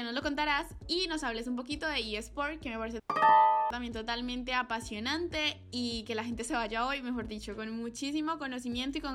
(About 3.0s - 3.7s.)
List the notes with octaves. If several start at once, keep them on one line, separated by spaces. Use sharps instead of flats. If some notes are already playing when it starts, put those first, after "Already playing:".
D6
D#5
A5
B5